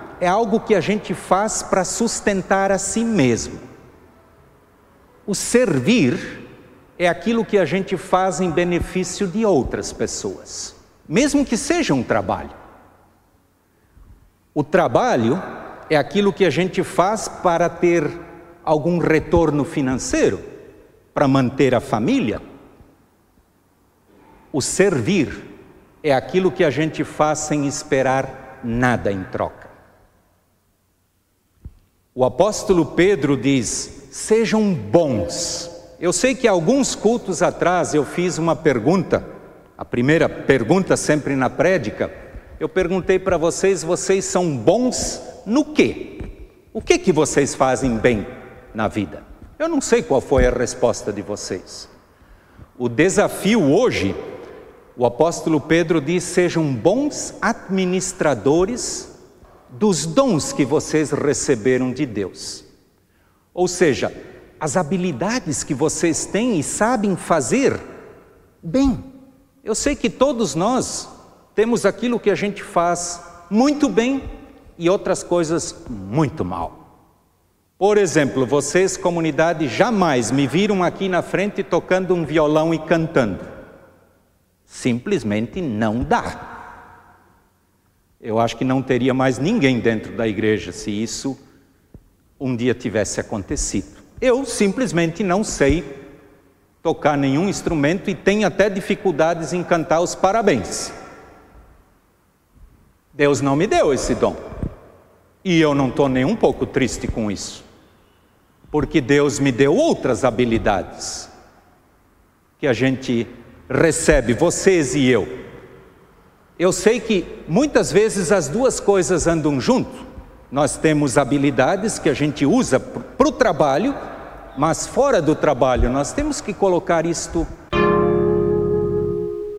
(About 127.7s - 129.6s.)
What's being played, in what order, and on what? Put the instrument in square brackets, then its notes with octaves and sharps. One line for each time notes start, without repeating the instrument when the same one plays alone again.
[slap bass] F#1 D#3 G#3 [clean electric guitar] B1 F3 D5 [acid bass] F4 [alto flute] G#4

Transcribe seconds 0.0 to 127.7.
é algo que a gente faz para sustentar a si mesmo. O servir é aquilo que a gente faz em benefício de outras pessoas, mesmo que seja um trabalho. O trabalho é aquilo que a gente faz para ter algum retorno financeiro, para manter a família. O servir é aquilo que a gente faz sem esperar nada em troca. O apóstolo Pedro diz: sejam bons eu sei que alguns cultos atrás eu fiz uma pergunta, a primeira pergunta sempre na prédica, eu perguntei para vocês, vocês são bons no quê? O que que vocês fazem bem na vida? Eu não sei qual foi a resposta de vocês. O desafio hoje, o apóstolo Pedro diz: sejam bons administradores dos dons que vocês receberam de Deus. Ou seja, as habilidades que vocês têm e sabem fazer bem. Eu sei que todos nós temos aquilo que a gente faz muito bem e outras coisas muito mal. Por exemplo, vocês, comunidade, jamais me viram aqui na frente tocando um violão e cantando. Simplesmente não dá. Eu acho que não teria mais ninguém dentro da igreja se isso um dia tivesse acontecido. Eu simplesmente não sei tocar nenhum instrumento e tenho até dificuldades em cantar os parabéns. Deus não me deu esse dom. E eu não estou nem um pouco triste com isso, porque Deus me deu outras habilidades que a gente recebe, vocês e eu. Eu sei que muitas vezes as duas coisas andam junto. Nós temos habilidades que a gente usa para o trabalho, mas fora do trabalho nós temos que colocar isto